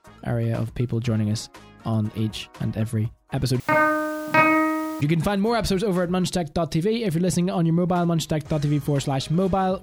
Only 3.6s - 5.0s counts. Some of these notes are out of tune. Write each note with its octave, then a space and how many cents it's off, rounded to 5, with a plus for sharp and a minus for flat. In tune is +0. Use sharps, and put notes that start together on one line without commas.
D#4 -25
D#4 +15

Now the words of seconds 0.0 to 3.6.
area of people joining us on each and every episode.